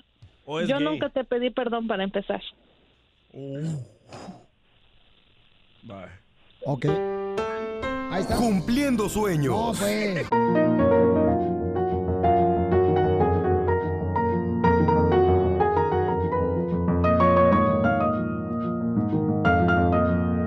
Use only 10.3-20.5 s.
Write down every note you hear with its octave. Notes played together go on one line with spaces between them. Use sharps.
A#2 A#4 A#5
F3
D#4 D#5
A#2
F#2 C#4 C#5
A#3 A#4
F3
C#4 C#5
F#2 D#4 D#5
F#2 F4 F5
F3
F#2
F3 F#4 F#5
F#2
F#2
F#2 F4 F5
F3
F#2
F#2 F#4 F#5
D#3
F#4 F#5
F#2
F2 G#4 G#5
D#3
F#4 F#5
F2
F#2 A#4 A#5
D#3
F#2
A#2 A#4 A#5
F3
A#2
F2 A#4 A#5
D#3
A#4 A#5
F2
F3 F#4 F#5
F#2
F#2
F#2 G#4 G#5
D#3 A#4 A#5
F#2 F#4 F#5
F2 A#4 A#5
D#3
B4 B5
F2
F3
F2
F2
A#2 D#5 D#6
F3 C#5 C#6
A#2 C#5 C#6
G#2 C#5 C#6
D#3
G#2 F5 F6
A#2 D#5 D#6
F3
A#2
A#2
F3
A#2
G#2
D#3
G#2
F2 F5 F6
F3
F5 F6
F2
A#2 D#5 D#6
F3
A#2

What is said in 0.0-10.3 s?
¿O es Yo gay? nunca te pedí perdón para empezar. Ok. Ahí está. Cumpliendo sueños. Pues.